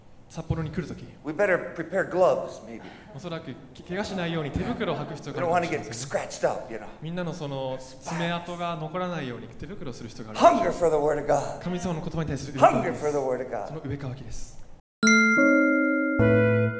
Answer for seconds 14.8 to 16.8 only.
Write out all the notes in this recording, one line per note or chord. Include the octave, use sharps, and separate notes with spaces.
A3 F6 C7
C4 D#4 C#5
A2 B4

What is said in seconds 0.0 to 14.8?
札幌に来るとき、We better prepare gloves, maybe. おそらく怪我しないように手袋を履く必要があるかもしれません、ね。みんなのその爪痕が残らないように手袋をする必要がある。神様の言葉に対する上その上乾きです。